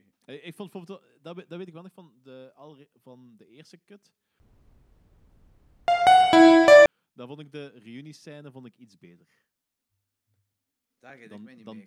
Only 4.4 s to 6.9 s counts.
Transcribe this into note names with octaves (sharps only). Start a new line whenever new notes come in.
F5
F#5
E4
D5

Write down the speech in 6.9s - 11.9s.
Daar vond ik de reuniescène vond ik iets beter. Daar dan- ik mij niet dan meer.